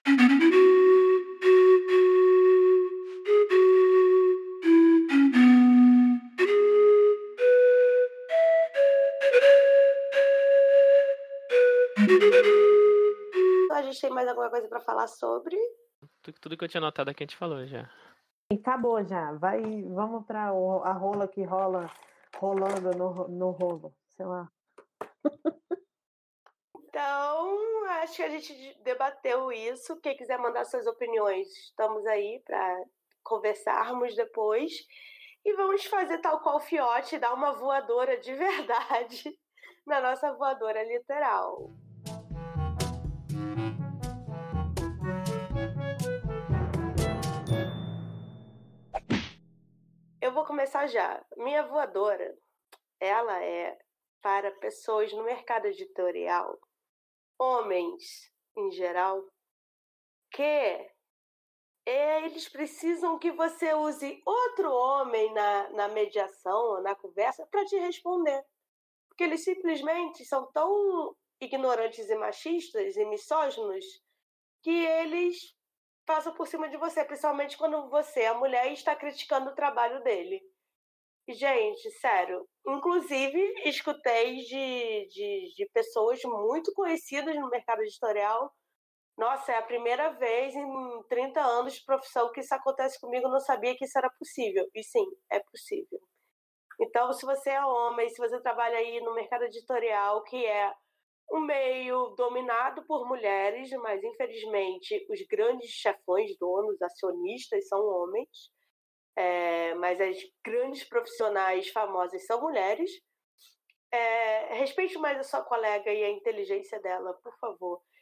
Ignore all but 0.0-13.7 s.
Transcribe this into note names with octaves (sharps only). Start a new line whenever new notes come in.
C#4
B3
C#4
E4
F#4
F#4
F#4
G#4
F#4
E4
C#4
B3
F#4
G#4
B4
E5
C#5
C#5
B4
C#5
C#5
B4
G#3
F#4
G#4
B4
G#4
F#4